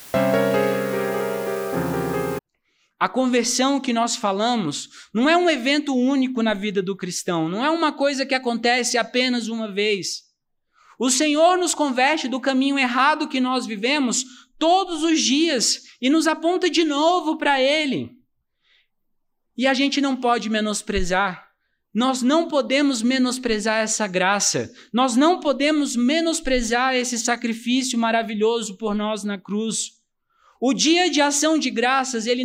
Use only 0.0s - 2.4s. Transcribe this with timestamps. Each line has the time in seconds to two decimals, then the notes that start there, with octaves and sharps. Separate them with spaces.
0.14 C3 G3 C#4 C5 E5
0.34 A#4 C#5
0.54 G#4 C5
0.74 G#4
0.93 G4 A#4
1.13 G#4
1.20 G4 A#4
1.46 G4 A#4
1.73 E2 C#3 F3 C4 G#4
1.93 G4 A#4
2.13 G#4 C5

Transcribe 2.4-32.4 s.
A conversão que nós falamos não é um evento único na vida do cristão, não é uma coisa que acontece apenas uma vez. O Senhor nos converte do caminho errado que nós vivemos todos os dias e nos aponta de novo para Ele. E a gente não pode menosprezar nós não podemos menosprezar essa graça. Nós não podemos menosprezar esse sacrifício maravilhoso por nós na cruz. O dia de ação de graças, ele